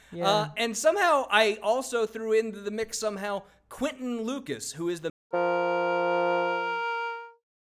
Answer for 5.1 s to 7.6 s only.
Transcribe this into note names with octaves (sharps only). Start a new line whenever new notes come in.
F3 A#4